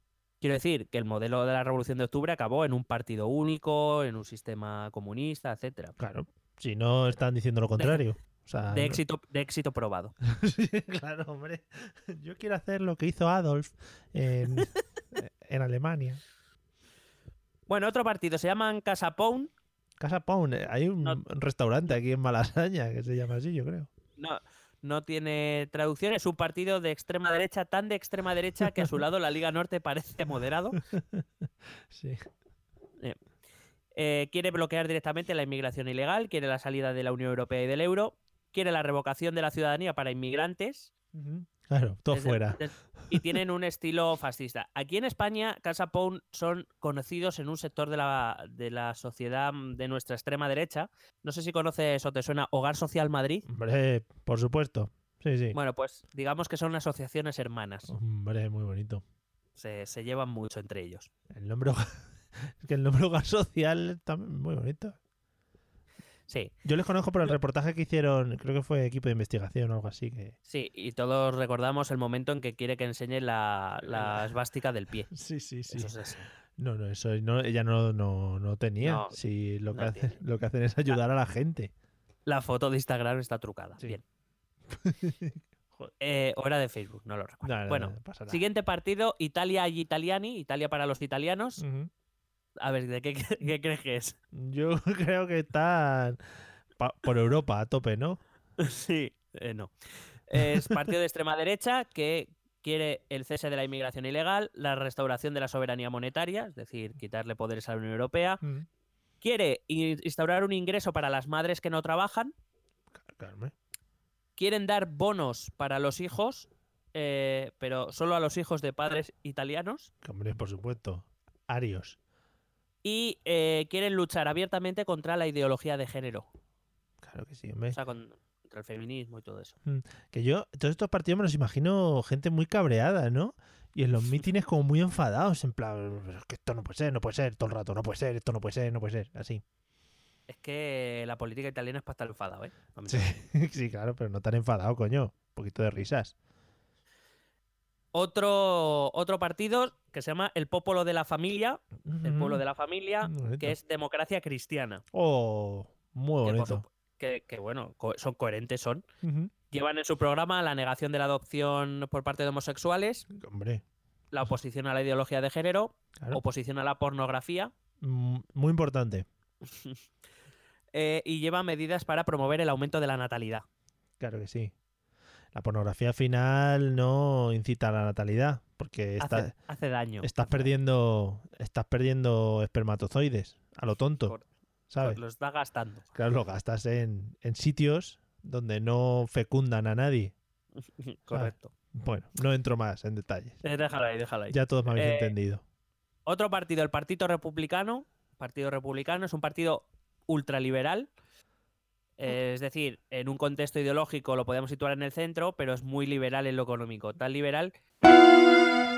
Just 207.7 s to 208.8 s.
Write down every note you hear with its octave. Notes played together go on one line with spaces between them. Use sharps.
B3 E4 F4 F5 F#5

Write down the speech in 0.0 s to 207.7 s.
Quiero decir que el modelo de la Revolución de Octubre acabó en un partido único, en un sistema comunista, etcétera. Claro. Si no están diciendo lo contrario. O sea, De éxito, de éxito probado. Sí, claro, hombre. Yo quiero hacer lo que hizo Adolf en, en Alemania. Bueno, otro partido se llaman Casa Pound. Casa Pound, eh, hay un No. restaurante aquí en Malasaña que se llama así, yo creo. No, no tiene traducción. Es un partido de extrema derecha, tan de extrema derecha que a su lado la Liga Norte parece moderado. Sí. Eh, quiere bloquear directamente la inmigración ilegal, quiere la salida de la Unión Europea y del euro, quiere la revocación de la ciudadanía para inmigrantes. Claro, todo desde- fuera. y tienen un estilo fascista. Aquí en España, Casa Pound son conocidos en un sector de la, de la sociedad mm, de nuestra extrema derecha. No sé si conoces o te suena Hogar Social Madrid. Hombre, por supuesto. Sí, sí. Bueno, pues digamos que son asociaciones hermanas. Hombre, muy bonito. Se, se llevan mucho entre ellos. El nombre hogar- es que el nombre hogar social está muy bonito. Sí, Yo les conozco por el reportaje que hicieron, creo que fue equipo de investigación o algo así. que sí, y todos recordamos el momento en que quiere que enseñe la, la esvástica del pie. Sí, sí, sí. Eso es así. No, no, eso no, ella no, no, no tenía. No, sí, lo, que hacen, lo que hacen es ayudar a la gente. La foto de Instagram está trucada. Sí. Bien. Eh, o era de Facebook, no lo recuerdo. No, no, bueno, siguiente partido, Italia agli Italiani, Italia para los italianos. A ver, ¿de qué, qué crees que es? Yo creo que están por Europa a tope, ¿no? Sí, eh, no. Es partido de extrema derecha que quiere el cese de la inmigración ilegal, la restauración de la soberanía monetaria, es decir, quitarle poderes a la Unión Europea. Ujú. Quiere in- instaurar un ingreso para las madres que no trabajan. Hombre. Quieren dar bonos para los hijos, eh, pero solo a los hijos de padres italianos. Hombre, por supuesto. Arios. Y eh, quieren luchar abiertamente contra la ideología de género, Claro que sí, hombre. o sea, con- contra el feminismo y todo eso. Que yo, todos estos partidos me los imagino gente muy cabreada, ¿no? Y en los mítines como muy enfadados, en plan, "Pero es que esto no puede ser, no puede ser, todo el rato, no puede ser, esto no puede ser, no puede ser, así. Es que la política italiana es para estar enfadado, ¿eh? Sí, claro, pero no tan enfadado, coño. Un poquito de risas. Otro, otro partido que se llama el Popolo de la Familia, el pueblo de la familia, bonito. que es democracia cristiana. Oh, muy bonito. que, que, bueno, co- son coherentes, son. Llevan en su programa la negación de la adopción por parte de homosexuales, Hombre, la oposición a la ideología de género, claro. oposición a la pornografía Mm, Muy importante. eh, y lleva medidas para promover el aumento de la natalidad. Claro que sí. La pornografía final no incita a la natalidad, porque está- Hace, hace daño. estás perdiendo estás perdiendo espermatozoides a lo tonto, Cor- ¿sabes? Lo está gastando. Claro, lo gastas en, en sitios donde no fecundan a nadie. Correcto. Bueno, no entro más en detalles. Eh, déjalo ahí, déjalo ahí. Ya todos me habéis Eh, entendido. Otro partido, el Partido Republicano, Partido Republicano, es un partido ultraliberal. Eh, es decir, en un contexto ideológico lo podemos situar en el centro, pero es muy liberal en lo económico. Tan liberal